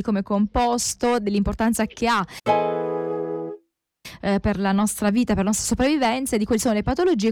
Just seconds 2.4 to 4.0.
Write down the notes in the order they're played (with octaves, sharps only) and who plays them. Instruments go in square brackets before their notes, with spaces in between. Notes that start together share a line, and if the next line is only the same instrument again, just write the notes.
[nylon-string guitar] E3 B3 C5 [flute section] G#4 [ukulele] A4 D#5 G#5